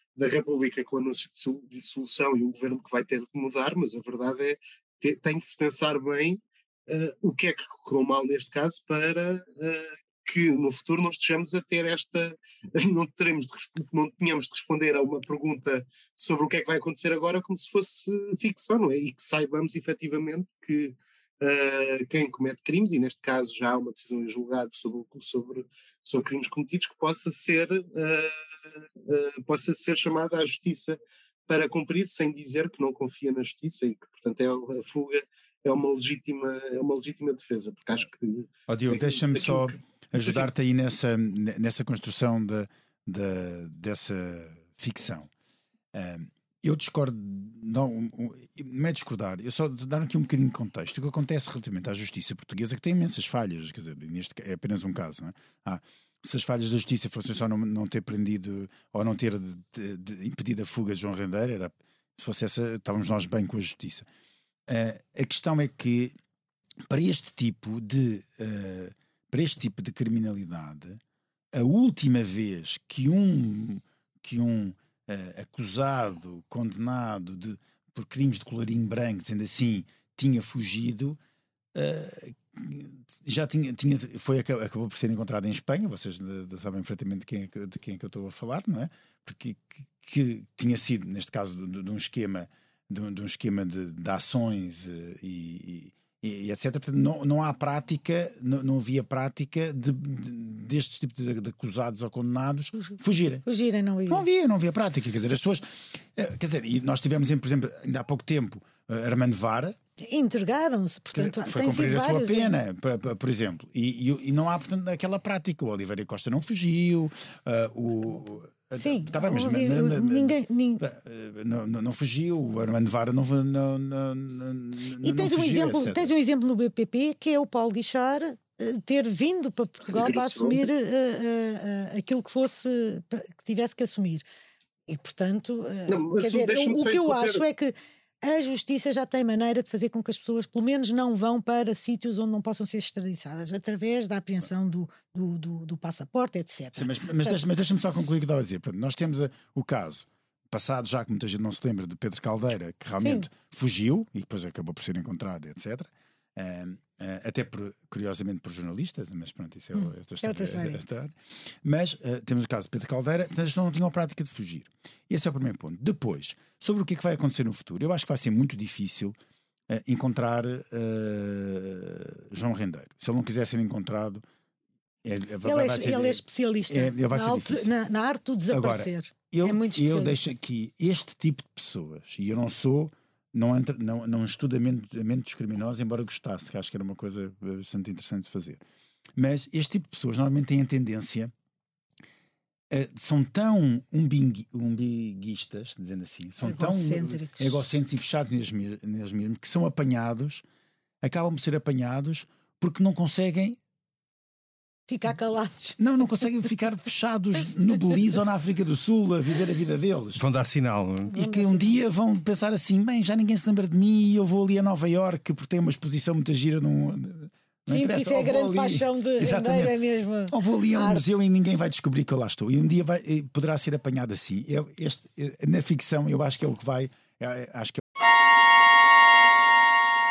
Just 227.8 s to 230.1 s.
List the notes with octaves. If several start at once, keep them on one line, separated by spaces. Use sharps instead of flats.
F5 A#5 C#6